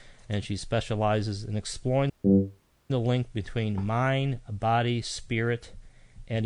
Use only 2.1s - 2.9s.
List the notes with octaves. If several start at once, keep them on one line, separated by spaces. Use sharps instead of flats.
G2